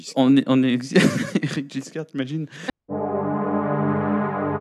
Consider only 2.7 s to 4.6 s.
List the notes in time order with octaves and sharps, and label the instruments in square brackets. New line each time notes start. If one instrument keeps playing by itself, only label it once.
[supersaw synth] G2 D3 G#3